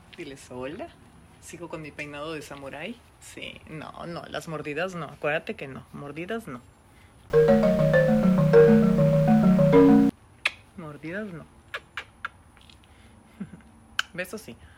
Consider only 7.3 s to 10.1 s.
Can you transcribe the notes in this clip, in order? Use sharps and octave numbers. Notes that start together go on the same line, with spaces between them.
D#3 A#4
A3 C#5
F#3 D#5
D#3 D#5
D#3 C5
A3
F#3
D#3
D#3 A#4
A3
F#3
D#3
D#3
A3
F#3
D#3
C#4 A#4
A3